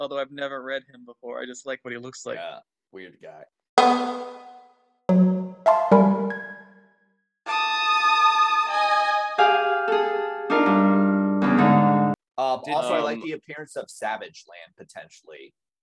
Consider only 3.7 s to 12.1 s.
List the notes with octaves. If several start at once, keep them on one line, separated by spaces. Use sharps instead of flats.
B3
F#3
E5 F5 A5 C6
G3 A#4 G#5 B5
G#6
A5 D#6
D#5 G#5
G4 G#4 F5 G#5
G#4 A4
D4 D#4 F4 A#4
G2
E2 C#3
G#2 D3 D#4